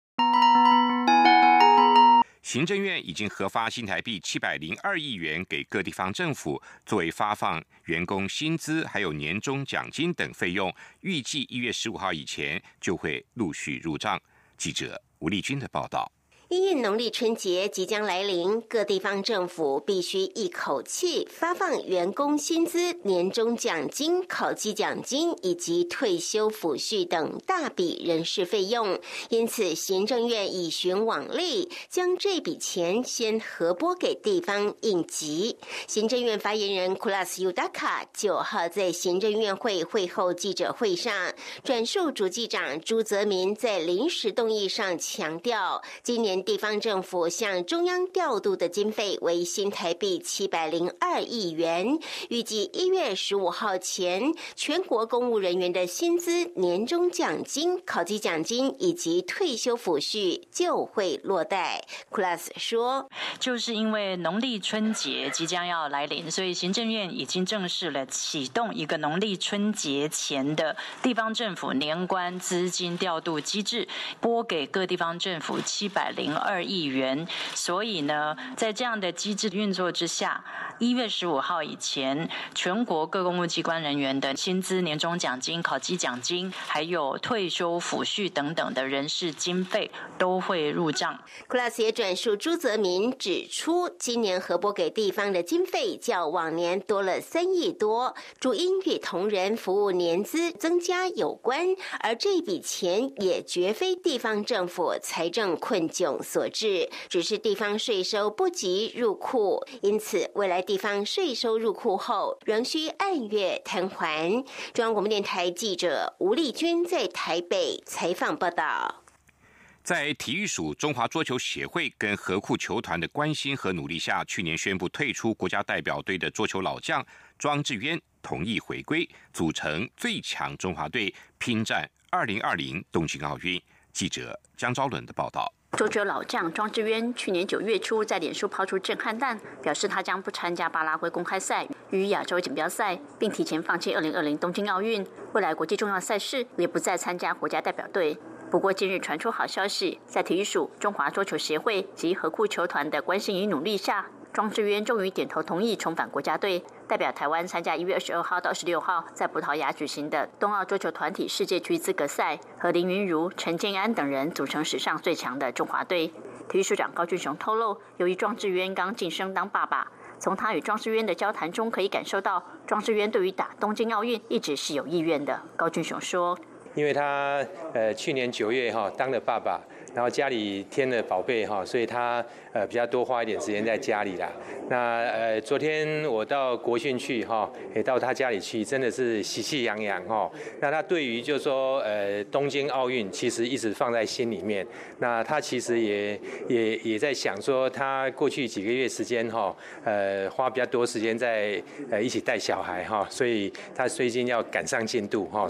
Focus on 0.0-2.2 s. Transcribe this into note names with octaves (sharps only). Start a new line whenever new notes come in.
B3 A#5
B3 B5
A#5
B3
B5
B3
B3
E4 G#5
E4 F#5
B3 G#5
G#4 A#5
B3 B5
B3 A#5